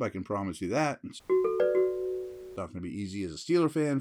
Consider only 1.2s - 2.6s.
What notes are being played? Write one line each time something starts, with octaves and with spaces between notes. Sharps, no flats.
F#4
A4
B4 D5
F#4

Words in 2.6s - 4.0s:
not going to be easy as a Steeler fan